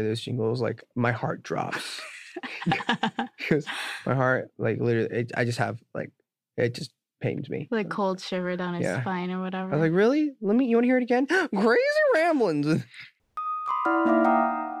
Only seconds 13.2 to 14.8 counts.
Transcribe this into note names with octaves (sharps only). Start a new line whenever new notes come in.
D#6
B5 C6 D6 D#6
E4 D5 F#5 B5 F6
A#3 D#4 E5 F5 D6 F6
F#5 G5 A#5 D#6